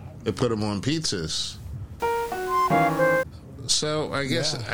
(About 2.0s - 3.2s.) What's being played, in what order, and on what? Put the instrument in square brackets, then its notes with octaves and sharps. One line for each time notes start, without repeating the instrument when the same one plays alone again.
[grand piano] A#4
F#4
[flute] C6
[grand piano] D#3 E3 C#4 [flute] F5
[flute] C5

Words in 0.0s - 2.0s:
they put them on pizzas?